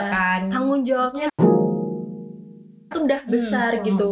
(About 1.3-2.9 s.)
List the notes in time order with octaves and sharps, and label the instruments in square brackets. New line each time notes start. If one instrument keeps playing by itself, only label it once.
[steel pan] D#3 F3 F#3 G#3 A#3 G#4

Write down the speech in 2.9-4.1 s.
tuh udah Hmm, besar hmm. gitu.